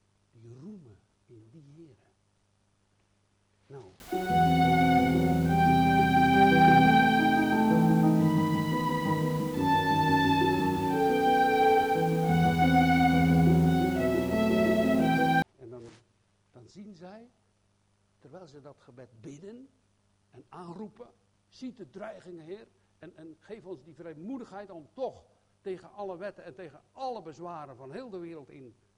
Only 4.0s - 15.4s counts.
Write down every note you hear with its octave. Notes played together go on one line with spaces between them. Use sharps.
F#3 F#5
E2
C4
B2
C4
E2
F#3
E2
G3 G5
C3
G3
C3
C3
G3
E3
C3
A3
A3
D#4
D#4
A3
E3
D#4
D#4
D#3 B5
D#3
D#3
B3
B3
D#3
B3
D#3
F#2 A5
F#2
D#3
F#2
F#2
F#3
F#2
F#2
A4 G5
B3
B3
A4
A4
A4
E3
B3
E2 F#5
E2
C4
C4
C4
E2
E2
F#3
C4 F#5
F#3
B2 E5
F#3
A3 E5
F#3
F#3
C4
E3 G5
E3